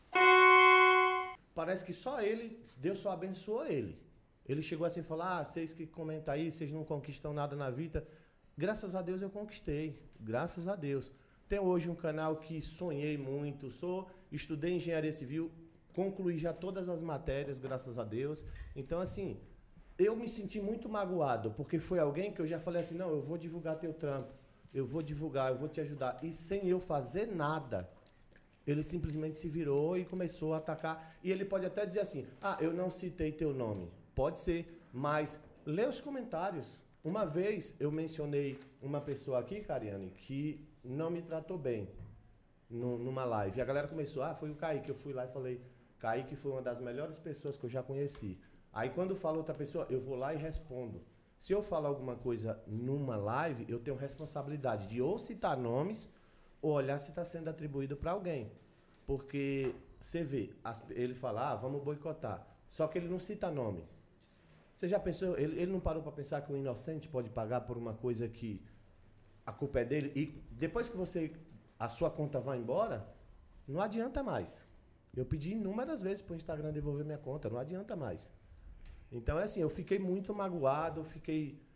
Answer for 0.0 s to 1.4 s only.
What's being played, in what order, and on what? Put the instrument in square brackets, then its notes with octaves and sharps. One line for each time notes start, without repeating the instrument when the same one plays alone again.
[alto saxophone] F#4 [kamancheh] C6